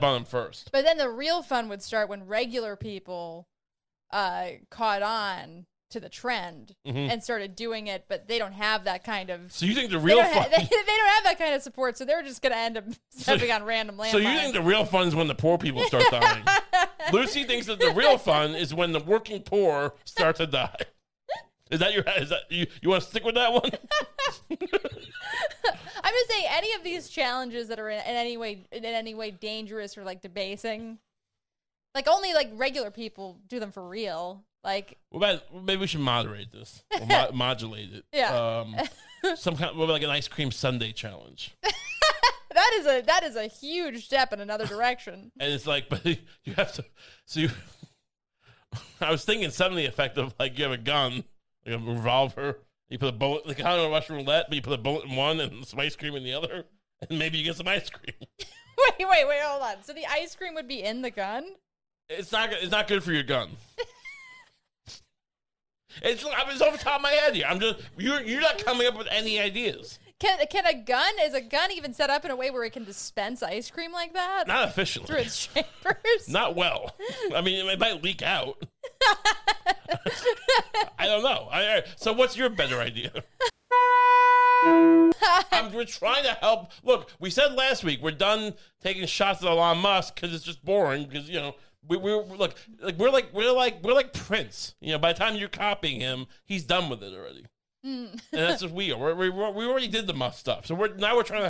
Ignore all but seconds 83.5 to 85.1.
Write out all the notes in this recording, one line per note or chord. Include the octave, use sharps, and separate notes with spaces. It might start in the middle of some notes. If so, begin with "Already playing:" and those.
B4
E4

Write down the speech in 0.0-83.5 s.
on them first. But then the real fun would start when regular people uh, caught on to the trend Mhm. and started doing it, but they don't have that kind of. So you think the They real don't, ha- they, they don't have that kind of support, so they're just going to end up stepping on random landmines. so you think the real fun is when the poor people start dying? Lucy thinks that the real fun is when the working poor start to die. Is that your? Is that you? You want to stick with that one? I'm just saying any of these challenges that are in, in any way in any way dangerous or like debasing, like only like regular people do them for real. Like maybe we should moderate this, or mo- modulate it. Yeah. Um, some kind, about like an ice cream sundae challenge, that is a that is a huge step in another direction. and it's like, but you have to. So you, I was thinking something to the effect of like you have a gun, like a revolver. You put a bullet, like kind of a Russian roulette, but you put a bullet in one and some ice cream in the other, and maybe you get some ice cream. wait, wait, wait, hold on. So the ice cream would be in the gun? It's not. It's not good for your gun. It's, I'm it's off the top of my head here. I'm just you're you're not coming up with any ideas. Can can a gun is a gun even set up in a way where it can dispense ice cream like that Not efficiently through its chambers? Not well. I mean, it might leak out. I don't know. I, I- so, what's your better idea?